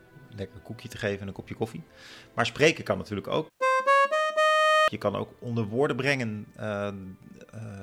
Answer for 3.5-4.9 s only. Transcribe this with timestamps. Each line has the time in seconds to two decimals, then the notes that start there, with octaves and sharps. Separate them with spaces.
3.62 C5
3.87 C#5
4.12 D#5
4.37 D#5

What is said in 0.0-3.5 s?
Lekker een koekje te geven en een kopje koffie. Maar spreken kan natuurlijk ook.